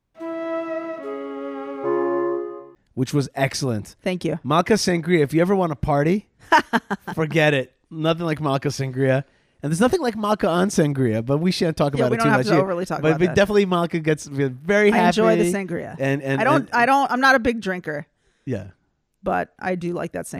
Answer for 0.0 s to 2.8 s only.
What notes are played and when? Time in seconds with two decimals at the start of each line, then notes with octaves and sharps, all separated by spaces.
0.20 E4 E5
1.03 C#4 G#4
1.82 C#3 F4